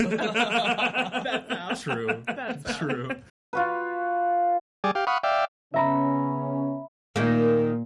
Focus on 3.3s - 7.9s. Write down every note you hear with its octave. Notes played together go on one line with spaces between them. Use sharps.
F4 F#4 B4
G3 G#4 D5
G4 F5
F5 F#5 B5 C#6 D#6
D5 E5 F5 G5
C#3 B3 C#4 E5 A#5 B5
A#2 D#3 A#3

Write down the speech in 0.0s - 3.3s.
That's true. That's true.